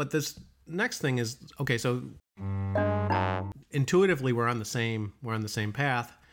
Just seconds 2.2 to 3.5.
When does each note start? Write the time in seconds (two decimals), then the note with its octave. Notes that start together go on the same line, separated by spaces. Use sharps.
2.39 G2
2.75 G#3 D4 D#5
3.10 F#2 D#4 A#5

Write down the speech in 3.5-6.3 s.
intuitively we're on the same we're on the same path.